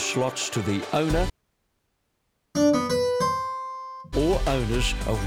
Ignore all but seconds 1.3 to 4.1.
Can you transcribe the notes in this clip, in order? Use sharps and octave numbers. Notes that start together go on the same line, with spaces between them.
D4
B3
B4
C5